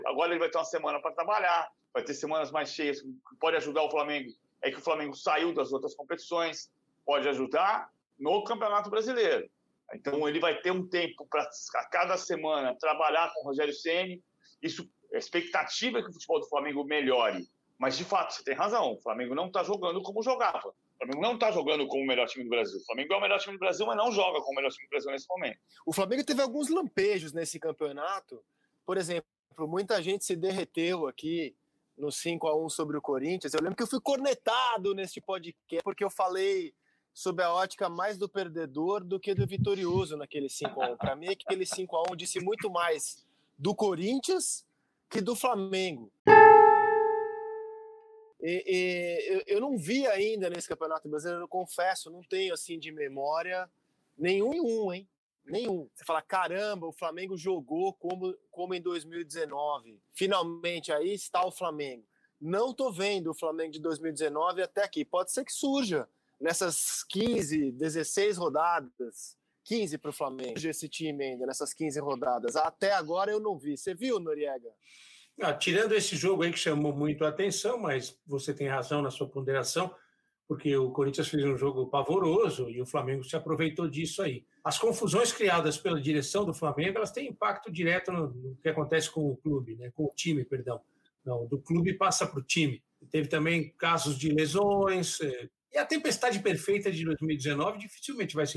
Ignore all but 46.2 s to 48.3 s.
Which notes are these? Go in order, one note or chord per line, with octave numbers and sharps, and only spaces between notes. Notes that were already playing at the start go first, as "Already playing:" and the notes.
G#4 A4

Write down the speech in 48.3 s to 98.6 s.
E, e, eu não vi ainda nesse Campeonato Brasileiro, eu confesso, não tenho assim de memória nenhum em um, hein? Nenhum. Você fala, caramba, o Flamengo jogou como, como em 2019. Finalmente, aí está o Flamengo. Não tô vendo o Flamengo de 2019 até aqui. Pode ser que surja nessas 15, 16 rodadas. 15 para o Flamengo, esse time ainda, nessas 15 rodadas. Até agora eu não vi. Você viu, Noriega? Ah, tirando esse jogo aí que chamou muito a atenção, mas você tem razão na sua ponderação, porque o Corinthians fez um jogo pavoroso e o Flamengo se aproveitou disso aí. As confusões criadas pela direção do Flamengo, elas têm impacto direto no, no que acontece com o clube, né? com o time, perdão. Não, do clube passa para o time. Teve também casos de lesões, é, e a tempestade perfeita de 2019 dificilmente vai se